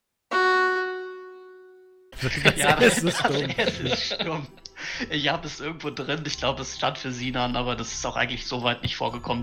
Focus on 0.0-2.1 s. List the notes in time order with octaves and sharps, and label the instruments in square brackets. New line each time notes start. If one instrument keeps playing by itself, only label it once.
[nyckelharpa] F#4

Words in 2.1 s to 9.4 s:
das Ja, S ist das dumm. S ist stumm. Ich habe es irgendwo drin. Ich glaube, es stand für Sinan, aber das ist auch eigentlich so weit nicht vorgekommen,